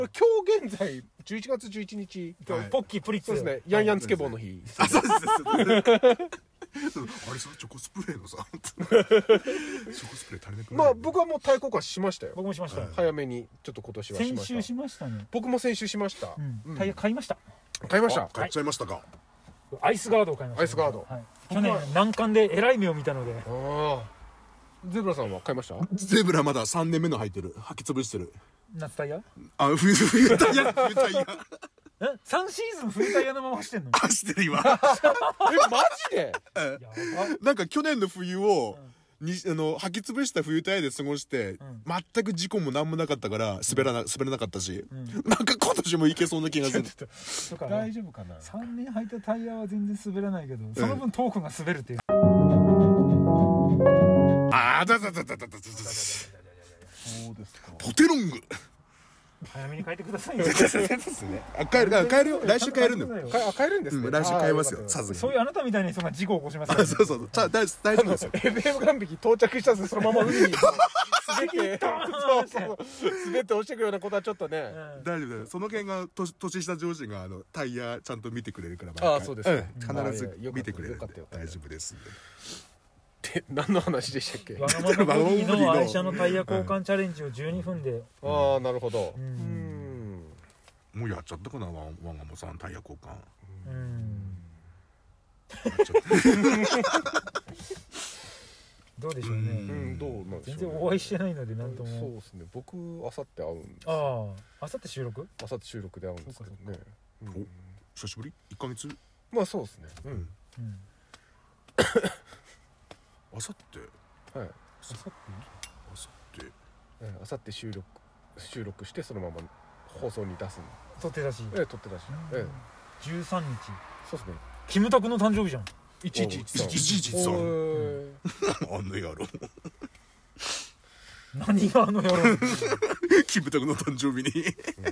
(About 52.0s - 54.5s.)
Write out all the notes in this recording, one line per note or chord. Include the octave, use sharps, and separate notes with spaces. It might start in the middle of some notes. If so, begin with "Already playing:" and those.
G3 D#5
F#2
D3
F#2
G3
F#2
C#3
F#2
E3
F#2
C#3
F#2
C5
E3 C#5
F#2
C#3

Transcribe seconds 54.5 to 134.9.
ああだだだだだだだだそうですか。ポテロング。早めに変えてくださいよ。ですねあ帰る。あ帰るよ。来週帰るんだよ。かあ、買えるんですね。うん来週帰りますよ。さすがに。そういうあなたみたいな人が事故を起こしますかあら。そうそうそう。大丈夫ですよ。FM 岸壁到着したらそのまま海に。滑って、そうそう滑って落ちてくようなことはちょっとね。うん。大丈夫だよその辺が年年下上司があのタイヤちゃんと見てくれるからあーそうです必ず見てくれる大丈夫です何の話でしたっけ？わがままボディの愛車のタイヤ交換チャレンジを12分で。ああ、なるほど。ううんん。もうやっちゃったかなワンワンガモさんタイヤ交換うん。どうでしょうね。うん、どうなんでしょうね全然お会いしてないので、なんとも。そうですね。僕、あさって会うんです。ああ、あさって収録？あさって収録で会うんですけどね。うんお 久しぶり？1ヶ月？まあそうですね。うん。うん。あさってはい。あさってあさって収録、収録してそのまま放送に出すん撮ってたし。ええ、撮ってたし。ええ。13日。そうですね。キムタクの誕生日じゃん。111 111さんおー あの野郎何があの野郎。キムタクの誕生日に